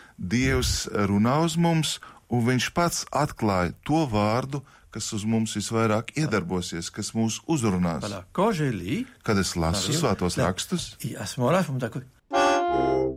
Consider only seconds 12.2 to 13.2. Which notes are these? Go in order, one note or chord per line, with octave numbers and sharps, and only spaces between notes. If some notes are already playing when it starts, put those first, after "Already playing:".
C#4 D4 F4 G4
C2 C3 G#4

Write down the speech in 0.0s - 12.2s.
Dievs runā uz mums, un viņš pats atklāja to vārdu, kas uz mums visvairāk iedarbosies, kas mūs uzrunās. Voilà. Lis, Kad es lasu svētos rakstus, qui es